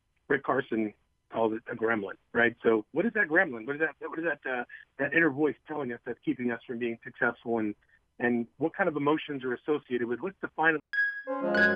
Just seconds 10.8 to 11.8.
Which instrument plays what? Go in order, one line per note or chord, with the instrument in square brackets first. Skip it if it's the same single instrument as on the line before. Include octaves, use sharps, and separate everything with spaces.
[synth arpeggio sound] G#6
[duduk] C#4 [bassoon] C5
[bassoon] F3 [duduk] G#3
[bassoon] F#2 [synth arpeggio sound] F#6 G#6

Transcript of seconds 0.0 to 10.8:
Rick Carson calls it a gremlin, right? So what is that gremlin? What is that, what is that, uh, that inner voice telling us that's keeping us from being successful and, and what kind of emotions are associated with, let's define it.